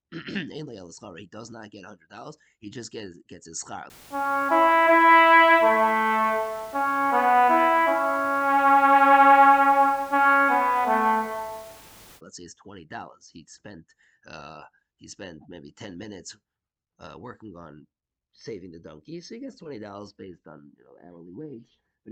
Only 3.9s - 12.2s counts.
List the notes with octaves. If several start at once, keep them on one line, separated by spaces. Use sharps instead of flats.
C#4
E4
E4
A3
C#4
B3
E4
C#4
C#4
B3
A3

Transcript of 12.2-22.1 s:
Let's say it's twenty dollars. He spent uh, he spent maybe ten minutes uh, working on saving the donkey, so he gets twenty dollars based on you know hourly wage but